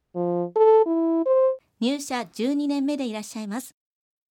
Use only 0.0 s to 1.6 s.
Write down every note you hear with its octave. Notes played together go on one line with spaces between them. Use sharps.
F3
A4
E4
C5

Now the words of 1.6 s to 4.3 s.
入社12年目でいらっしゃいます。